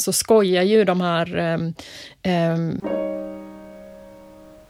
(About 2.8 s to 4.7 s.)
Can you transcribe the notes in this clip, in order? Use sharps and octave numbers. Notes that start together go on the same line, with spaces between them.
G3 D#4 C#5